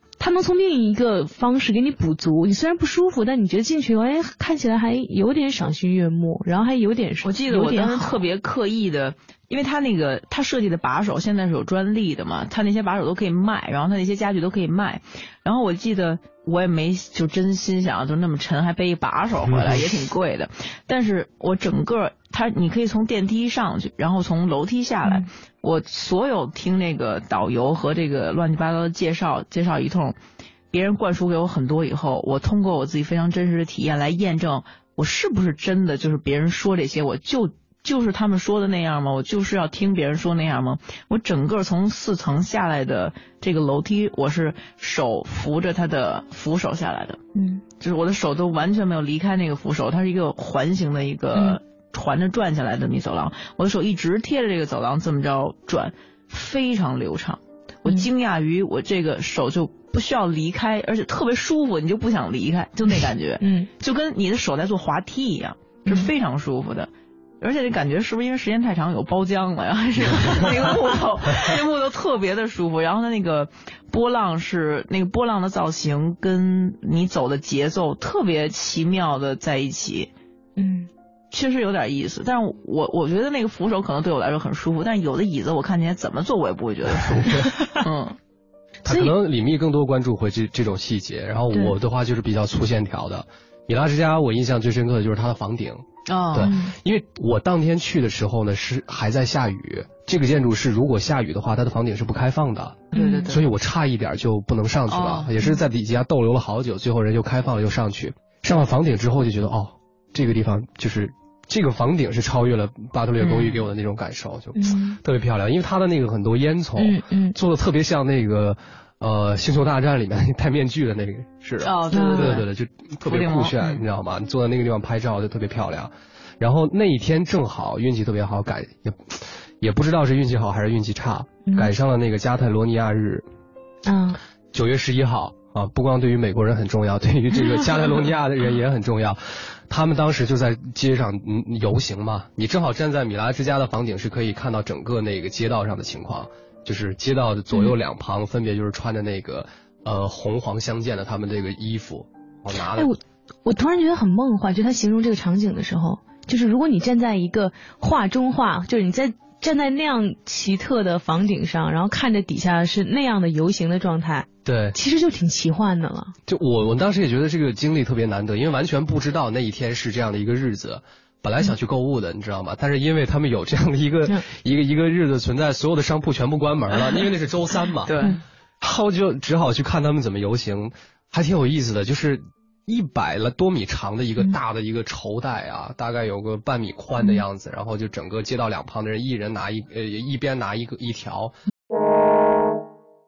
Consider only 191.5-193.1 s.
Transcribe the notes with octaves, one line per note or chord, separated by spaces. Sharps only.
D#3 G#3 A3 A#4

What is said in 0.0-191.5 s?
他能从另一个方式给你补足，你虽然不舒服，但你觉得进去，哎，看起来还有点赏心悦目，然后还有点，我记得我当时特别刻意的，因为他那个他设计的把手现在是有专利的嘛，他那些把手都可以卖，然后他那些家具都可以卖。然后我记得我也没就真心想就那么沉还背一把手回来， 也挺贵的。但是我整个他你可以从电梯上去，然后从楼梯下来。我所有听那个导游和这个乱七八糟的介绍介绍一通，别人灌输给我很多以后，我通过我自己非常真实的体验来验证，我是不是真的就是别人说这些，我就就是他们说的那样吗？我就是要听别人说那样吗？我整个从四层下来的这个楼梯，我是手扶着它的扶手下来的，嗯就是我的手都完全没有离开那个扶手，它是一个环形的一个环着转下来的这么一走廊，我的手一直贴着这个走廊这么着转，非常流畅。我惊讶于我这个手就不需要离开，而且特别舒服，你就不想离开，就那感觉，嗯，就跟你的手在做滑梯一样，是非常舒服的。而且这感觉是不是因为时间太长有包浆了呀？还 是那个木头，那木头特别的舒服。然后它那个波浪是那个波浪的造型，跟你走的节奏特别奇妙的在一起。嗯，确实有点意思。但是我我觉得那个扶手可能对我来说很舒服，但是有的椅子我看起来怎么坐我也不会觉得舒服。嗯，他可能李密更多关注会这这种细节，然后我的话就是比较粗线条的。米拉之家我印象最深刻的就是它的房顶。哦，对，因为我当天去的时候呢是还在下雨，这个建筑是如果下雨的话，它的房顶是不开放的，对对对，所以我差一点就不能上去了，也是在底下逗留了好久，最后人又开放了，又上去，上了房顶之后就觉得哦，这个地方就是这个房顶是超越了巴特列公寓给我的那种感受，就特别漂亮，因为它的那个很多烟囱，嗯嗯，做的特别像那个。呃，星球大战里面戴面具的那个是的，哦，对对对对对，就特别酷炫，你知道吗？你坐在那个地方拍照就特别漂亮。然后那一天正好运气特别好，赶也也不知道是运气好还是运气差，赶上了那个加泰罗尼亚日，嗯，九月十一号啊，不光对于美国人很重要，对于这个加泰罗尼亚的人也很重要。他们当时就在街上嗯游行嘛，你正好站在米拉之家的房顶，是可以看到整个那个街道上的情况。就是街道的左右两旁，分别就是穿着那个呃红黄相间的他们这个衣服，我拿了。我我突然觉得很梦幻，就他形容这个场景的时候，就是如果你站在一个画中画，就是你在站在那样奇特的房顶上，然后看着底下是那样的游行的状态，对，其实就挺奇幻的了。就我我当时也觉得这个经历特别难得，因为完全不知道那一天是这样的一个日子。本来想去购物的，你知道吗？但是因为他们有这样的一个一个一个日子存在，所有的商铺全部关门了， 因为那是周三嘛。对，然后就只好去看他们怎么游行，还挺有意思的。就是一百了多米长的一个大的一个绸带啊，大概有个半米宽的样子，然后就整个街道两旁的人一人拿一呃一边拿一个一条，